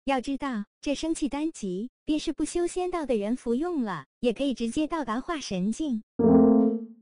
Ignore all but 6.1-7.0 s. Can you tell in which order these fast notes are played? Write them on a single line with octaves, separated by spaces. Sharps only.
A#3 A3 C4 A#4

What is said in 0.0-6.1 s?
要知道，这生气丹级，便是不修仙道的人服用了，也可以直接到达化神境。